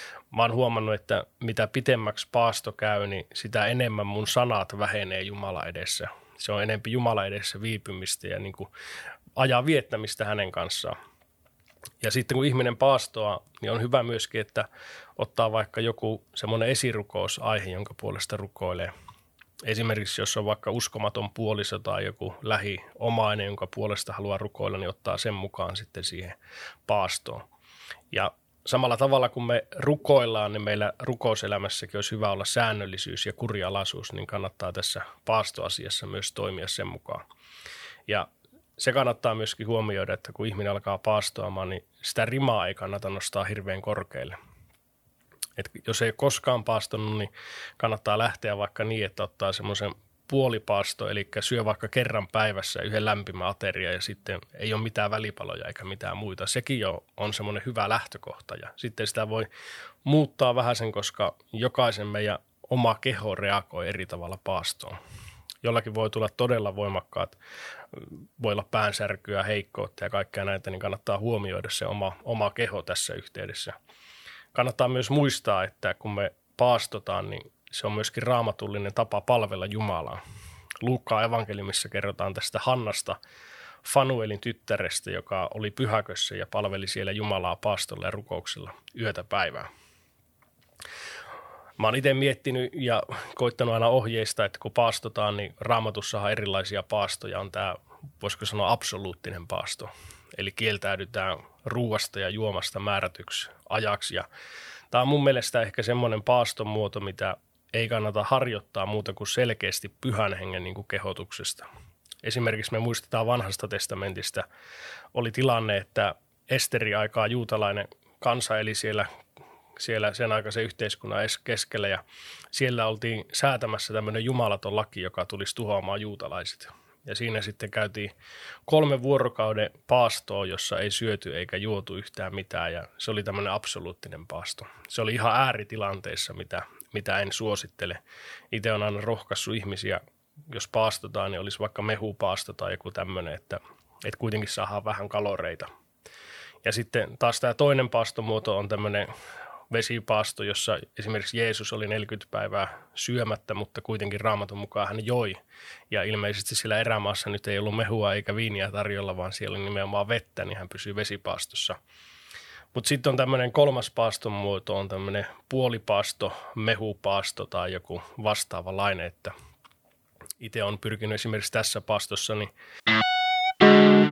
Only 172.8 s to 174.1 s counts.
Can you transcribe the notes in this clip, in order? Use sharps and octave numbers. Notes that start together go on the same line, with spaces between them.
A2
F#5
D3 G#3 F#4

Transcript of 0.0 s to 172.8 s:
Mä oon huomannut, että mitä pitemmäksi paasto käy, niin sitä enemmän mun sanat vähenee Jumala edessä se on enempi Jumala edessä viipymistä ja niin kuin ajaa viettämistä hänen kanssaan. Ja sitten kun ihminen paastoa, niin on hyvä myöskin, että ottaa vaikka joku semmoinen esirukousaihe, jonka puolesta rukoilee. Esimerkiksi jos on vaikka uskomaton puoliso tai joku lähiomainen, jonka puolesta haluaa rukoilla, niin ottaa sen mukaan sitten siihen paastoon. Ja samalla tavalla kun me rukoillaan, niin meillä rukouselämässäkin olisi hyvä olla säännöllisyys ja kurialaisuus, niin kannattaa tässä paastoasiassa myös toimia sen mukaan. Ja se kannattaa myöskin huomioida, että kun ihminen alkaa paastoamaan, niin sitä rimaa ei kannata nostaa hirveän korkealle. Et jos ei koskaan paastonut, niin kannattaa lähteä vaikka niin, että ottaa semmoisen puolipaasto, eli syö vaikka kerran päivässä yhden lämpimän ateria ja sitten ei ole mitään välipaloja eikä mitään muita. Sekin jo on semmoinen hyvä lähtökohta ja sitten sitä voi muuttaa vähän sen, koska jokaisen meidän oma keho reagoi eri tavalla paastoon. Jollakin voi tulla todella voimakkaat, voi olla päänsärkyä, heikkoutta ja kaikkea näitä, niin kannattaa huomioida se oma, oma keho tässä yhteydessä. Kannattaa myös muistaa, että kun me paastotaan, niin se on myöskin raamatullinen tapa palvella Jumalaa. Luukkaan evankeliumissa kerrotaan tästä Hannasta, Fanuelin tyttärestä, joka oli pyhäkössä ja palveli siellä Jumalaa paastolla ja rukouksella yötä päivää. Mä oon itse miettinyt ja koittanut aina ohjeista, että kun paastotaan, niin raamatussahan erilaisia paastoja on tämä, voisiko sanoa absoluuttinen paasto. Eli kieltäydytään ruuasta ja juomasta määrätyksi ajaksi. Ja tämä on mun mielestä ehkä semmoinen paaston muoto, mitä ei kannata harjoittaa muuta kuin selkeästi pyhän hengen niin kuin kehotuksesta. Esimerkiksi me muistetaan vanhasta testamentista, oli tilanne, että Esteri aikaa juutalainen kansa eli siellä, siellä sen aikaisen yhteiskunnan keskellä ja siellä oltiin säätämässä tämmöinen jumalaton laki, joka tulisi tuhoamaan juutalaiset. Ja siinä sitten käytiin kolme vuorokauden paastoa, jossa ei syöty eikä juotu yhtään mitään ja se oli tämmöinen absoluuttinen paasto. Se oli ihan ääritilanteissa, mitä, mitä en suosittele. Itse on aina rohkaissut ihmisiä, jos paastotaan, niin olisi vaikka mehupaasto tai joku tämmöinen, että, että kuitenkin saadaan vähän kaloreita. Ja sitten taas tämä toinen paastomuoto on tämmöinen vesipaasto, jossa esimerkiksi Jeesus oli 40 päivää syömättä, mutta kuitenkin raamatun mukaan hän joi. Ja ilmeisesti sillä erämaassa nyt ei ollut mehua eikä viiniä tarjolla, vaan siellä oli nimenomaan vettä, niin hän pysyy vesipaastossa. Mutta sitten on tämmöinen kolmas paaston muoto, on tämmöinen puolipaasto, mehupaasto tai joku vastaava laine, että itse on pyrkinyt esimerkiksi tässä pastossa, niin